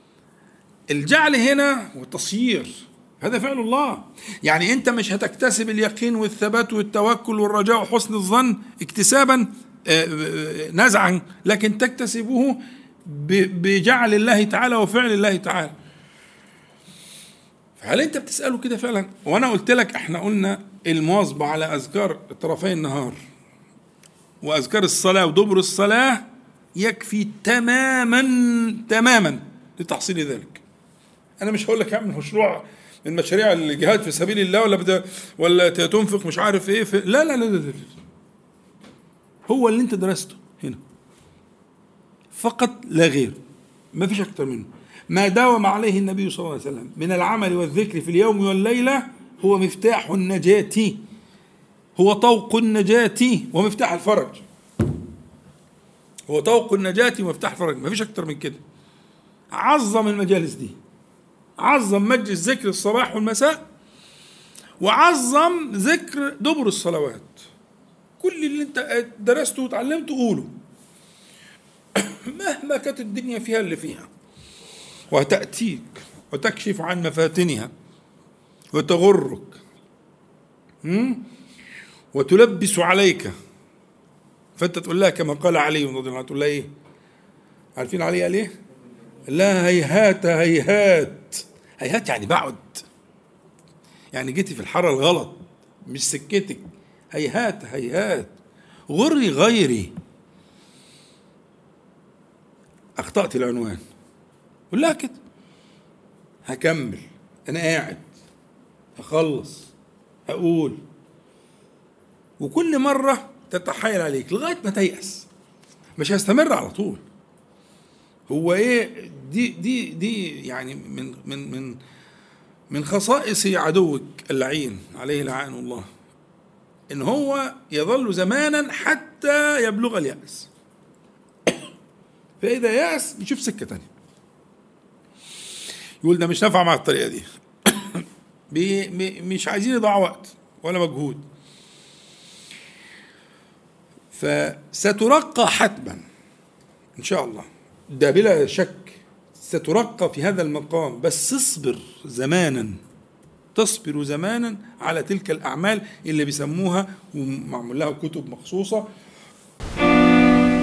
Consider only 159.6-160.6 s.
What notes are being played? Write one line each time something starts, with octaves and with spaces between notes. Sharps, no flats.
F3 B3 D4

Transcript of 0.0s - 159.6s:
الجعل هنا والتصيير هذا فعل الله. يعني أنت مش هتكتسب اليقين والثبات والتوكل والرجاء وحسن الظن اكتسابا آه، آه، نزعا لكن تكتسبه بجعل الله تعالى وفعل الله تعالى. فهل أنت بتسأله كده فعلا؟ وأنا قلت لك إحنا قلنا المواظبه على أذكار طرفي النهار وأذكار الصلاة ودبر الصلاة يكفي تماما تماما لتحصيل ذلك. أنا مش هقول لك اعمل مشروع من مشاريع الجهاد في سبيل الله ولا بدا ولا تنفق مش عارف إيه في لا لا لا, لا, لا. هو اللي انت درسته هنا. فقط لا غير. ما فيش أكتر منه. ما داوم عليه النبي صلى الله عليه وسلم من العمل والذكر في اليوم والليلة هو مفتاح النجاة. هو طوق النجاة ومفتاح الفرج. هو طوق النجاة ومفتاح الفرج. ما فيش أكتر من كده. عظم المجالس دي. عظم مجلس ذكر الصباح والمساء وعظم ذكر دبر الصلوات. كل اللي انت درسته وتعلمته قوله. مهما كانت الدنيا فيها اللي فيها. وتأتيك وتكشف عن مفاتنها. وتغرك. وتلبس عليك. فانت تقول لها كما قال علي رضي الله عنه تقول لها إيه؟ عارفين علي قال إيه؟ لا هيهات هيهات. هيهات يعني بعد. يعني جيتي في الحارة الغلط مش سكتك. هيهات هيهات. غري غيري. أخطأت العنوان. قول لها كده. هكمل. أنا قاعد. هخلص. هقول. وكل مرة تتحايل عليك لغاية ما تيأس. مش هيستمر على طول. هو إيه دي دي دي يعني من من من من خصائص عدوك اللعين عليه لعان الله. إن هو يظل زمانا حتى يبلغ اليأس. فإذا يأس يشوف سكة تانية. يقول ده مش نافع مع الطريقة دي. مش عايزين يضيعوا وقت ولا مجهود. فسترقى حتما إن شاء الله. ده بلا شك سترقى في هذا المقام. بس اصبر زمانا تصبر زمانا على تلك الأعمال اللي بيسموها ومعمول لها كتب مخصوصة.